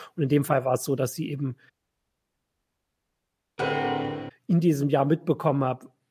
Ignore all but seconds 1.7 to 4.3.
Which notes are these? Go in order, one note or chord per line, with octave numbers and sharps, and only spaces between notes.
A2 D3 C4 G4 G#4 A#4 B4 F#5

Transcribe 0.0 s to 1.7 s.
Und in dem Fall war es so, dass sie eben